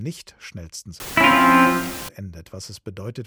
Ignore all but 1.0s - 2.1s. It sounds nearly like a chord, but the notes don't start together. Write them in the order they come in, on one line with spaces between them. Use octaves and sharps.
E4 C#4 F4 C4 F3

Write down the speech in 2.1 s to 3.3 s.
endet, was es bedeutet,